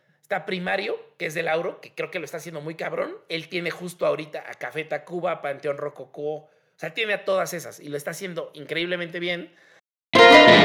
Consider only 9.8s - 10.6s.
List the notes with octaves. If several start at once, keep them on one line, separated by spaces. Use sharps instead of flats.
E4 F4 A#4 C5
D4 B4 D#5
F3 G#3 A3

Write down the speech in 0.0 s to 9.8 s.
Está Primario, que es de Lauro, que creo que lo está haciendo muy cabrón. Él tiene justo ahorita a Café Tacuba, Panteón Rococó. O sea, tiene a todas esas y lo está haciendo increíblemente bien.